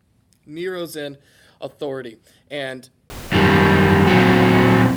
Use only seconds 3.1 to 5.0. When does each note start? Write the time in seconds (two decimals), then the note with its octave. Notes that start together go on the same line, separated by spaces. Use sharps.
3.32 F#2 D#3 G3
4.07 A#2 F#3 C4 F#4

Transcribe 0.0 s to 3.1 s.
Nero's in authority. And